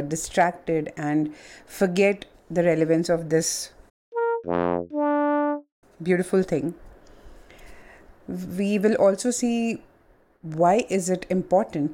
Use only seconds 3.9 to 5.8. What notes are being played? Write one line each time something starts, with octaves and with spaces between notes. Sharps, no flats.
A#4
F2
D4